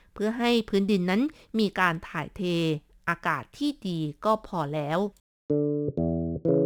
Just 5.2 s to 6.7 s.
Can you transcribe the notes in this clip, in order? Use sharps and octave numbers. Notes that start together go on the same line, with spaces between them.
D3
E2
C#3 E3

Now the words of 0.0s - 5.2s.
เพื่อให้พื้นดินนั้นมีการถ่ายเทอากาศที่ดีก็พอแล้ว